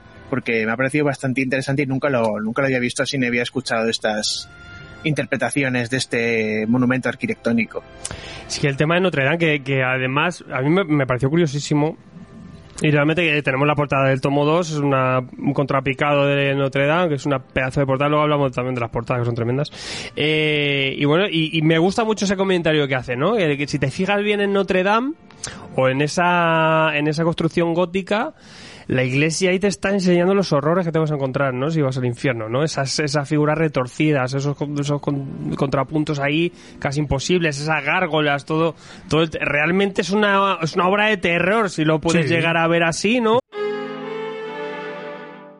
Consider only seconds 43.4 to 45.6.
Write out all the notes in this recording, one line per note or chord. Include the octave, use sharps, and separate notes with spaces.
E3 A3 C4 G#4
A4
E3 G3 B3 D4